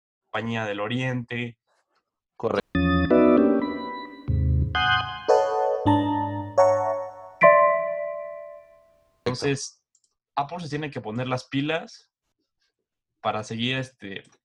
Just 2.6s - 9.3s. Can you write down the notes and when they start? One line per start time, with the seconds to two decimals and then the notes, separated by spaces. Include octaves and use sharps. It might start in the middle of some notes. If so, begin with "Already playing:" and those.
2.75 E2 F3 C#4 D#6 A6
3.11 B3 D#4 F#4 B4 D5 E5
3.38 A#3 C#4 D4 G4
3.62 B5
4.28 D#2 G#2 C3
4.75 F#5 G#5 C6 D#6 F#6 G6
5.28 A4 B4 C#5 D#5 F#5 A5
5.86 G#2 D4 A5 A#5
6.58 C#5 E5 F#5 A5 A#5 C#6
7.41 D5 E5 C6 A6 B6 D7